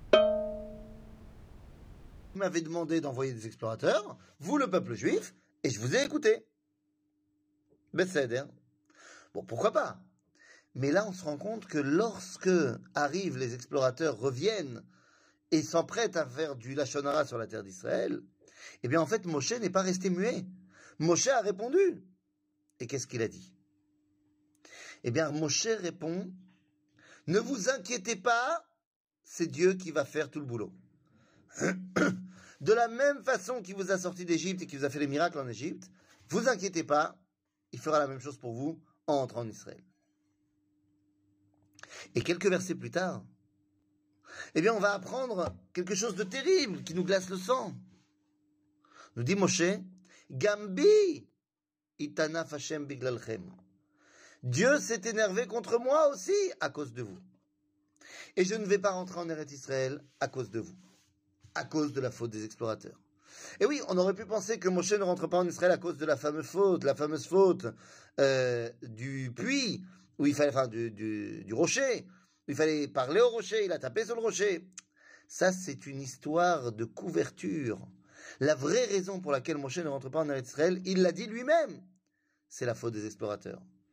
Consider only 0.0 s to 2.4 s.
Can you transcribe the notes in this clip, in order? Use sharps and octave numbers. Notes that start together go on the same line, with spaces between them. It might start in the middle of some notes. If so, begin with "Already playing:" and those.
A3 D#5